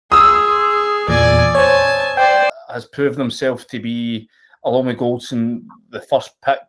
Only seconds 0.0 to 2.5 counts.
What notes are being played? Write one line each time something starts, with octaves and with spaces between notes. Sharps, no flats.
G#4 C6 D#6 E6
E2 A#2 D5 G#5
C5 C#5 G#5 A5
C5 D5 G5